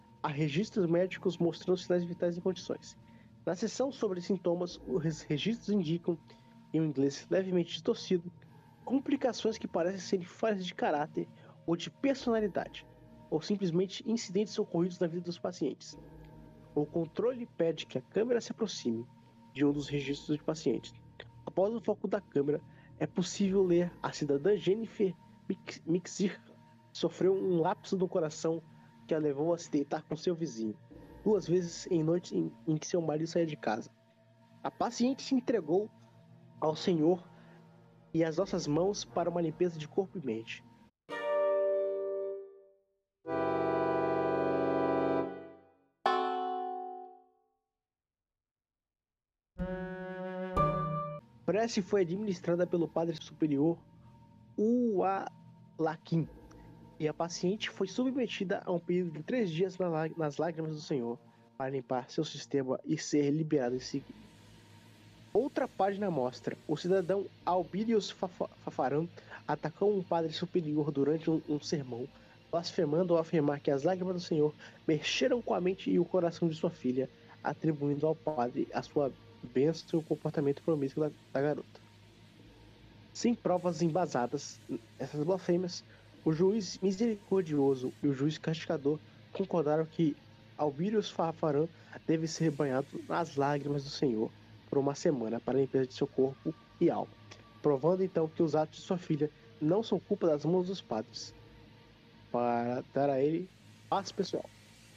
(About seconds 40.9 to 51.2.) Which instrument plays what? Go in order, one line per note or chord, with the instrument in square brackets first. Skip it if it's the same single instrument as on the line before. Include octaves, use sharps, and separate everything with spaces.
[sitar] G2 A#4 D5
[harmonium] F#2 C#3 E4 G4 B4
[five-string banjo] C4 F#4 A4
[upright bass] F3 [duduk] F#3
[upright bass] D#3 [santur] D5